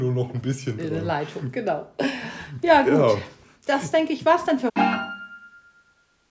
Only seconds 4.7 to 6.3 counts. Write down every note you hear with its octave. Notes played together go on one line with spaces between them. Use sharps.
G2 A#3 D4 G5 G#5 F6
F6